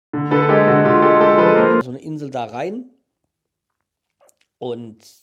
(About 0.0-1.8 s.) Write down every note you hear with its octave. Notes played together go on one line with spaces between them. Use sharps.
D3
D3 A4 B4
G#3 G4 A4
D3 F#4
D3 F4 G4
G#3 G4 A4
G#3 G4 A4
F3 A4 B4
A#3 A#4 C5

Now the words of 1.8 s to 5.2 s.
so eine Insel da rein. Und